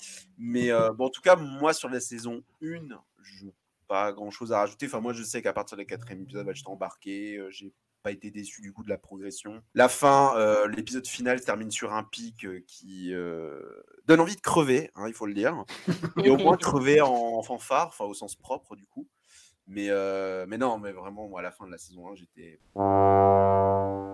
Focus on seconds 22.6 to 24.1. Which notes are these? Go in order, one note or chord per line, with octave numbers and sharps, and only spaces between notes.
G2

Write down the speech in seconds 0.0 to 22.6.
Mais euh, bon, en tout cas, moi, sur la saison 1, je pas grand chose à rajouter. Enfin, moi, je sais qu'à partir du quatrième épisode, bah, j'étais embarqué. euh, j'ai pas été déçu du coup de la progression. La fin, euh, l'épisode final se termine sur un pic euh, qui euh, donne envie de crever, hein, il faut le dire. Et au moins crever en, en fanfare, enfin au sens propre du coup. Mais, euh, mais non, mais vraiment, moi, à la fin de la saison 1, j'étais